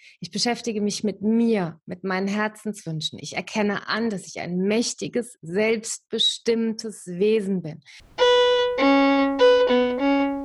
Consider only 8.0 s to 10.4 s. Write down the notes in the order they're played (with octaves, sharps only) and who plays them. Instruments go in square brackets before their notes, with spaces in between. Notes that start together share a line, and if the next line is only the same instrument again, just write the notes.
[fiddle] B4
C#4
B4
B3
C#4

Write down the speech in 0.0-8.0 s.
Ich beschäftige mich mit mir, mit meinen Herzenswünschen. Ich erkenne an, dass ich ein mächtiges, selbstbestimmtes Wesen bin,